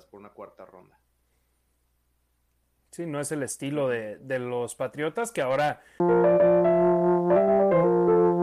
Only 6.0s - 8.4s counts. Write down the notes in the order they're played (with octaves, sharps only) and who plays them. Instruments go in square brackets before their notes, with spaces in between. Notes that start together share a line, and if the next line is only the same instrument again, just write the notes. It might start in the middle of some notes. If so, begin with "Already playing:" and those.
Already playing: [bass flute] F3
[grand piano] A#4
D5
[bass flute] F3 [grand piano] D5
[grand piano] E5
D5
[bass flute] G3 [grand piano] E5
[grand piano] E5
D5
[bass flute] E3 [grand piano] C5
[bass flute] F3 [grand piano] A#4
[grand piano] A4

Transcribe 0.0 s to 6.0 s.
por una cuarta ronda. Sí, no es el estilo de, de los Patriotas, que ahora